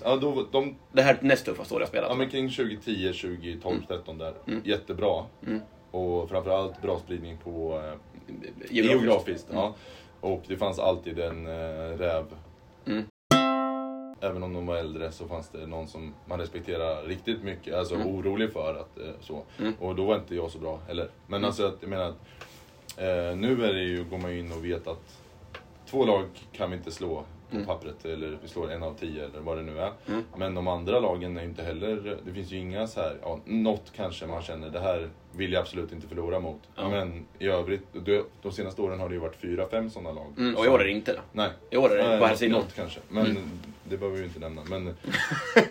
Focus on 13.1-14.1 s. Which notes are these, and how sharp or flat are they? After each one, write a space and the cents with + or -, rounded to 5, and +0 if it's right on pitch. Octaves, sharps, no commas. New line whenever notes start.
C4 +20 E5 +15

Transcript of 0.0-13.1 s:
Ja. då, de, Det här är näst tuffaste året jag spelat. ja, men kring 2010, 2012, 13 där. Mm. Jättebra. Mm. Och framförallt bra spridning på eh, Geografiskt. geografiskt. Mm. Ja. Och det fanns alltid en eh, räv Mm.